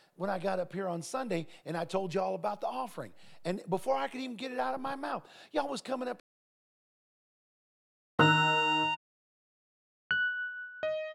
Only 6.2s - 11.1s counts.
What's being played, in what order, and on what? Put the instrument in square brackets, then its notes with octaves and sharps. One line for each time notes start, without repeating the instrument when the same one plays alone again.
[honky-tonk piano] D#3 E6 F#6 [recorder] A#5
[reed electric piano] F#6
[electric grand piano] D#5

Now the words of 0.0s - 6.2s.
when I got up here on Sunday and I told y'all about the offering. And before I could even get it out of my mouth, y'all was coming up